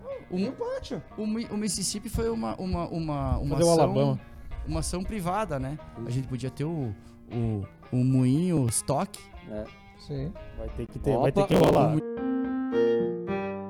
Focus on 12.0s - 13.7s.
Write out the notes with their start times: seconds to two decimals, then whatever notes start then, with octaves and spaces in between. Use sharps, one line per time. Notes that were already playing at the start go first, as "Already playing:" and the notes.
Already playing: A#3
12.17 C4
12.44 C4
12.72 A#2 A#4
13.00 F3
13.28 G2 G3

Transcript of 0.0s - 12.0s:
O, o pátio. o o Mississippi foi uma, uma, uma, uma, Cadê o ação, Alabama? uma ação privada, né? A gente podia ter o, o, o moinho stock. É. Sim. Vai ter que ter, Opa, vai ter que rolar.